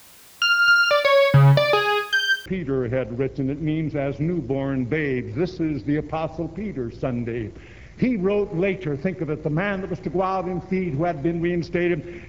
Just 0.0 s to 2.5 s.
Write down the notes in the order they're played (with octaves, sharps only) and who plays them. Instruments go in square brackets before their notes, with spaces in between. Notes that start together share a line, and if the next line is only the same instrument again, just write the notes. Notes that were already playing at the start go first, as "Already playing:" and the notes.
[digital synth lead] F6
F6
D5
C#5
C#3
D5
G#4
G6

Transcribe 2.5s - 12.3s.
Peter had written. It means as newborn babes. This is the Apostle Peter Sunday. He wrote later, think of it, the man that was to go out and feed who had been reinstated.